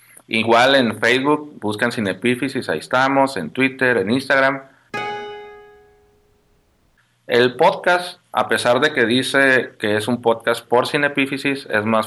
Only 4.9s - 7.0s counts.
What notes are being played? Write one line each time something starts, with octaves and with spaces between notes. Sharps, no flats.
G#4 F#5